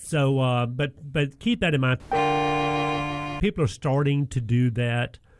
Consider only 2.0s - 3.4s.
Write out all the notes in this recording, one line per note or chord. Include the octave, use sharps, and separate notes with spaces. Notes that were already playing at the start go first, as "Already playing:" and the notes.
D3 F4 A#4 G5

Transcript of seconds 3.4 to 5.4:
People are starting to do that